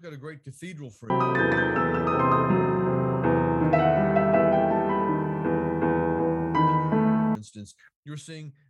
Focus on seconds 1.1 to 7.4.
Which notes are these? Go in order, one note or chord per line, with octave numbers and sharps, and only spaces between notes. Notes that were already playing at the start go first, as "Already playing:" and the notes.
Already playing: C3 F#3 G5 B5
D#6
A6
E2 G6
A6
G6
E2 E6
E6
D#6
C3
C6
D#6
F#3
C3
E2
D#3
E5
F#5
G3
E5
E2 E5
G5
G3 A5
B5
D#3
E2
E2
E2
D#3 B5
A3